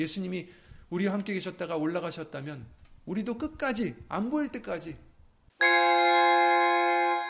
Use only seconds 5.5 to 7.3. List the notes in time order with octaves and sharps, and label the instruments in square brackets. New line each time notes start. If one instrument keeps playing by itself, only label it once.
[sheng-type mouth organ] F4 C5 G#5 [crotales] G#6 C7 C#7